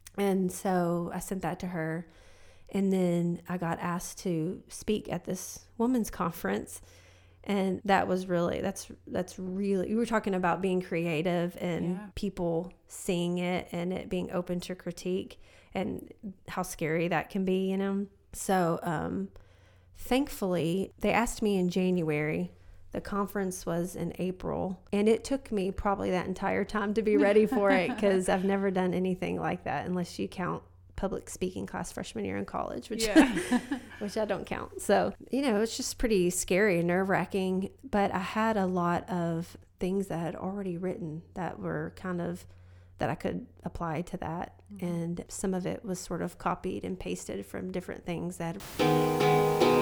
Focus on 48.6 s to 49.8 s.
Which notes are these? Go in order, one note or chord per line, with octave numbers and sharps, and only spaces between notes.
D#3 G#3 B3 D#4
D#3 G#3 B3
B2 G#3 B3 D#4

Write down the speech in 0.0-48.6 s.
And so I sent that to her. And then I got asked to speak at this women's conference. And that was really, that's, that's really, we were talking about being creative and yeah. people seeing it and it being open to critique and how scary that can be, you know? So, um, thankfully, they asked me in January. The conference was in April, and it took me probably that entire time to be ready for it because I've never done anything like that unless you count public speaking class freshman year in college, which yeah. which I don't count. So, you know, it's just pretty scary and nerve wracking. But I had a lot of things that I had already written that were kind of that I could apply to that. Mm-hmm. And some of it was sort of copied and pasted from different things I had